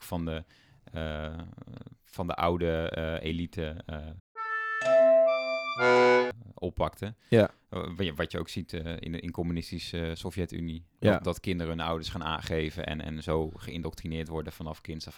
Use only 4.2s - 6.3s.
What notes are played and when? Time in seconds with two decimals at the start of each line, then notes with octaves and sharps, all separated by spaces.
4.37 A4
4.81 C4 E5
5.27 D6
5.79 B2 F5
5.96 G#4 F#5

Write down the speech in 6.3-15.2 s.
oppakte. Ja. Eh, wat, je, ook ziet eh, in de in communistische Sovjet-Unie. Ja. Dat, dat kinderen hun ouders gaan aangeven en, en zo geïndoctrineerd worden vanaf kinds af